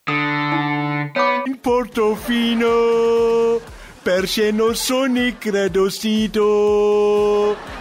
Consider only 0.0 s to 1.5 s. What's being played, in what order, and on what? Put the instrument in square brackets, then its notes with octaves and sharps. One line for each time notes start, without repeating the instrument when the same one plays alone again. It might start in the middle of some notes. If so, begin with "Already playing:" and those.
[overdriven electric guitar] D3 [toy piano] D#6
[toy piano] D#4
[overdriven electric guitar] B3 [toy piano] C#5 B5 D6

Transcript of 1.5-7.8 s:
in Portofino. Perseno sonic redosito.